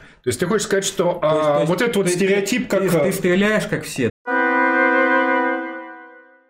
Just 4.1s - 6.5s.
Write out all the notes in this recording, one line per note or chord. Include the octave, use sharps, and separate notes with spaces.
B3 C4 E4 G4 B4 C5